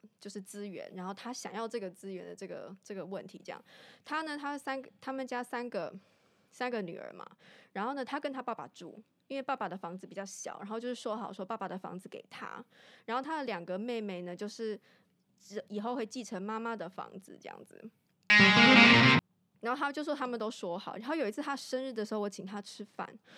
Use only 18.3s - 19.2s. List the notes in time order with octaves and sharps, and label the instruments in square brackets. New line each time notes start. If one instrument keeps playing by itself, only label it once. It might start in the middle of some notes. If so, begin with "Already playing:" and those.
Already playing: [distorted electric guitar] G#3
[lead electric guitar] G3
A#3
C4
[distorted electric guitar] G#3 [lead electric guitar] A#3
[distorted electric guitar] C3
A#2
C3